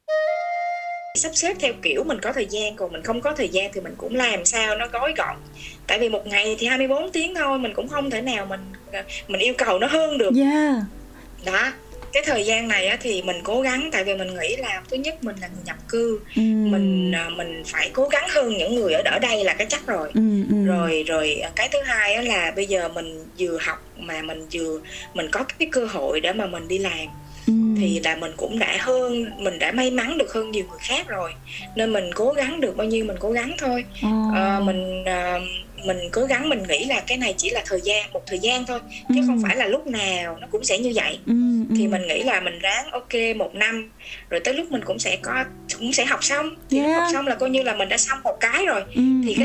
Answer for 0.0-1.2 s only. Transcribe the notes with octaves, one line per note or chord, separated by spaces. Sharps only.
D#5
F5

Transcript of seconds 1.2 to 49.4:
sắp xếp theo kiểu mình có thời gian còn mình không có thời gian thì mình cũng làm sao nó gói gọn tại vì một ngày thì 24 tiếng thôi mình cũng không thể nào mình mình yêu cầu nó hơn được Yeah. đó cái thời gian này á, thì mình cố gắng tại vì mình nghĩ là thứ nhất mình là người nhập cư Ừm. mình à, mình phải cố gắng hơn những người ở ở đây là cái chắc rồi Ừm, ừm. rồi rồi à, cái thứ hai á là bây giờ mình vừa học mà mình vừa mình có cái cơ hội để mà mình đi làm Ừm. thì là mình cũng đã hơn mình đã may mắn được hơn nhiều người khác rồi nên mình cố gắng được bao nhiêu mình cố gắng thôi Ồ. Ờ, mình à, mình cố gắng mình nghĩ là cái này chỉ là thời gian một thời gian thôi chứ không Ừm. phải là lúc nào nó cũng sẽ như vậy Ừm, thì ừm. mình nghĩ là mình ráng ok một năm rồi tới lúc mình cũng sẽ có cũng sẽ học xong thì Yeah. học xong là coi như là mình đã xong một cái rồi Ừm, thì cái